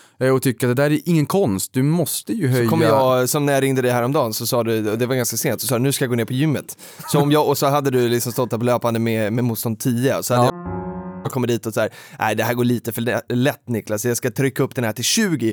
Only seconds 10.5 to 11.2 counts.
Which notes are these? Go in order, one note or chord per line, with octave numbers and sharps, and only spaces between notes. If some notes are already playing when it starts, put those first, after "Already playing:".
Already playing: F3
F#2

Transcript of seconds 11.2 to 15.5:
jag kommit dit och så här, nej det här går lite för lä- lätt Niklas, jag ska trycka upp den här till 20.